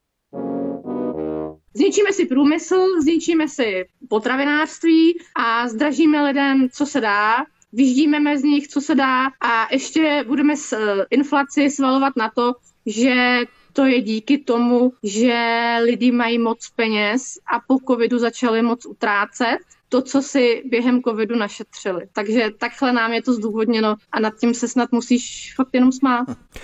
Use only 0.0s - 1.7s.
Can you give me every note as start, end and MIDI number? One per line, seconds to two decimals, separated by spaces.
0.33 0.75 41
0.33 0.75 49
0.33 0.75 54
0.33 0.75 58
0.33 0.75 61
0.84 1.12 43
0.84 1.12 51
0.84 1.12 59
0.84 1.12 63
0.84 1.12 66
1.13 1.47 39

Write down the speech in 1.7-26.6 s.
Zničíme si průmysl, zničíme si potravinářství a zdražíme lidem, co se dá, vyždíme z nich, co se dá a ještě budeme s eh, inflaci svalovat na to, že to je díky tomu, že lidi mají moc peněz a po covidu začali moc utrácet to, co si během covidu našetřili. Takže takhle nám je to zdůvodněno a nad tím se snad musíš fakt jenom smát.